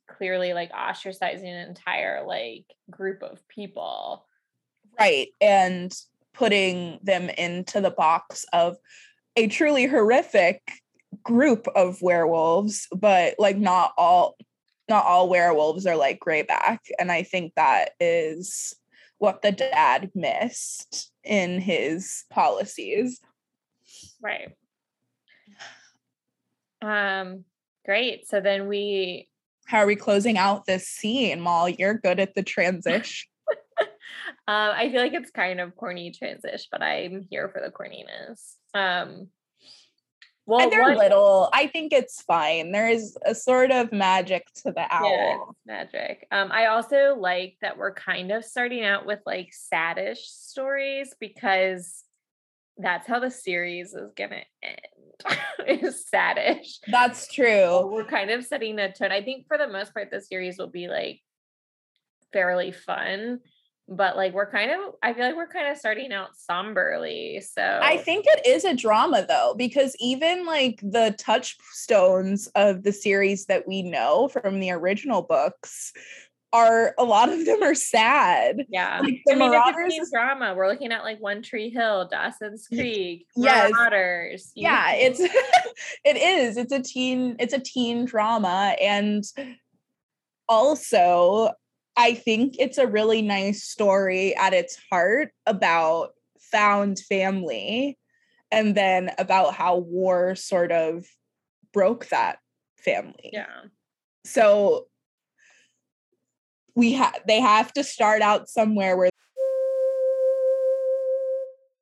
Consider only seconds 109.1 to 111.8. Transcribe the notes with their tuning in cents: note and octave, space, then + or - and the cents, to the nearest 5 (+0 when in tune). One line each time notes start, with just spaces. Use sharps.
C5 +15